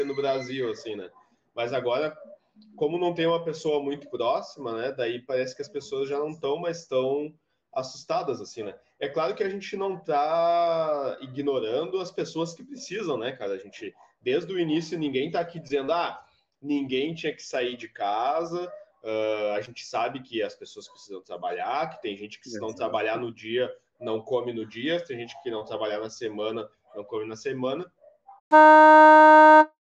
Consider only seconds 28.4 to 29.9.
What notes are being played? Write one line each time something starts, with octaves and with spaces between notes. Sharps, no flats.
D#4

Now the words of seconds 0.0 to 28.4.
no Brasil, assim, né? Mas agora, como não tem uma pessoa muito próxima, né, daí parece que as pessoas já não estão mais tão assustadas, assim, né? É claro que a gente não está ignorando as pessoas que precisam, né, cara? A gente, desde o início, ninguém está aqui dizendo, ah, ninguém tinha que sair de casa, Uh, a gente sabe que as pessoas precisam trabalhar, que tem gente que se não trabalhar no dia não come no dia, tem gente que não trabalhar na semana não come na semana.